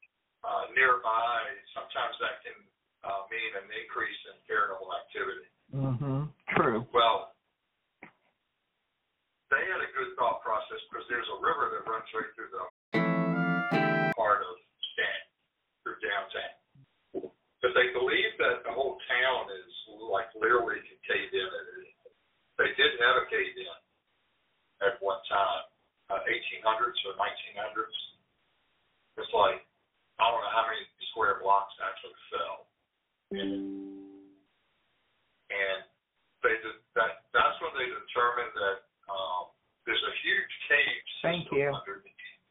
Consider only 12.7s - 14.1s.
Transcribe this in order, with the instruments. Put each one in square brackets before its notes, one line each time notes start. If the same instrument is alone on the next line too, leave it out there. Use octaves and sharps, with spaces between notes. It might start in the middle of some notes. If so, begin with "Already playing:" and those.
[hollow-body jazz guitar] F2 E3 A3 [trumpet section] C#5 E5
[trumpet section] D5 F5
[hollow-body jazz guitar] E2 D3 A3 E4 G4 [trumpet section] E5 G5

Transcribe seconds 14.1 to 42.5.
heart of Staunton, through downtown. But they believe that the whole town is like literally can cave in. It- They did have a cave in at one time, uh, 1800s or 1900s. It's like I don't know how many square blocks actually fell. And, and they did that. That's when they determined that um, there's a huge cave Thank system you. underneath